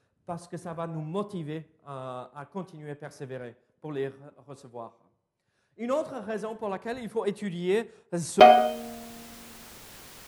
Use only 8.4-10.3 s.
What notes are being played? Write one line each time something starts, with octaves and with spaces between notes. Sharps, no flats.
A#3 D#5 F#5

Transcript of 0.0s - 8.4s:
parce que ça va nous motiver à, continuer à persévérer pour les recevoir. Une autre raison pour laquelle il faut étudier ce